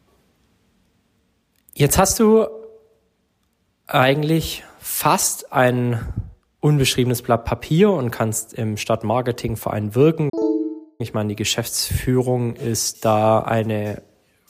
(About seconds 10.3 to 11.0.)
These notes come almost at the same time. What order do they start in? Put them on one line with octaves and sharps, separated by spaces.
E4 A4 D#4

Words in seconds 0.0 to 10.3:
Jetzt hast du eigentlich fast ein unbeschriebenes Blatt Papier und kannst im Stadtmarketingverein wirken.